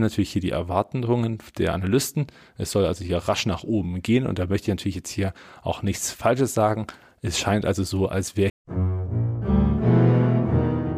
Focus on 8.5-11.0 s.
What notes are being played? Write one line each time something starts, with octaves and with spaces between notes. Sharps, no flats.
F#2
A#1
A1 D2 G3
B2 E3 F3 G#3 A3
E2 G2 B2 D#3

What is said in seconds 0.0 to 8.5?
natürlich hier die Erwartungen der Analysten. Es soll also hier rasch nach oben gehen und da möchte ich natürlich jetzt hier auch nichts Falsches sagen. Es scheint also so, als wäre